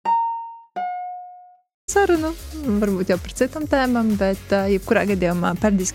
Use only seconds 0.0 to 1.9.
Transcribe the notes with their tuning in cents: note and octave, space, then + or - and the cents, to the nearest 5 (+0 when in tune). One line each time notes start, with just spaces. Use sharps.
A#5 -20
F#5 -45